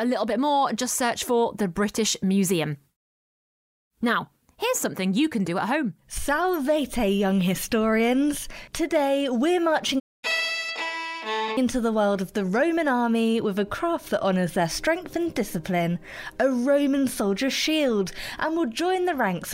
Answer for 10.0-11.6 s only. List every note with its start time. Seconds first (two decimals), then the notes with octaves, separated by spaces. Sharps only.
10.24 E5
10.77 E4
11.24 A3